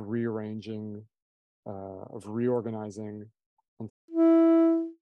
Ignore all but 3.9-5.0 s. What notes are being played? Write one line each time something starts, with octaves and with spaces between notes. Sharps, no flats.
E4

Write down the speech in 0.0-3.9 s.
rearranging, uh, of reorganizing. And